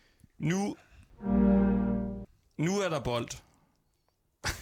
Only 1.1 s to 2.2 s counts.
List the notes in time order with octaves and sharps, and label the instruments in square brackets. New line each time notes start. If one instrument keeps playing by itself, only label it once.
[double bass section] A#1 A#2 G3 A#3